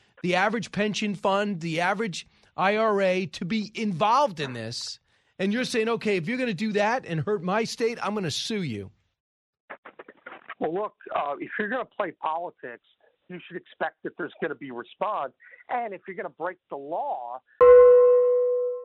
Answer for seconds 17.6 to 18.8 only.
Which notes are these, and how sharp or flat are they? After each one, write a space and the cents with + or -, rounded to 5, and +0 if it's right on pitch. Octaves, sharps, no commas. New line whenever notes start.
B4 +0 C6 +15